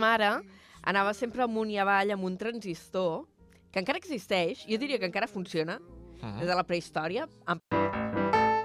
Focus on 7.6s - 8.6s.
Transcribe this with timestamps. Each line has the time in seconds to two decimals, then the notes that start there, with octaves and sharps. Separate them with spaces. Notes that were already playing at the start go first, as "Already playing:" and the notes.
7.71 G2 E3 G3
7.93 A1
8.13 G2 E3 G3
8.33 A1 A4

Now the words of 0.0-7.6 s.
mare anava sempre amunt i avall amb un transistor, que encara existeix, jo diria que encara funciona, Mhm. des de la prehistòria, amb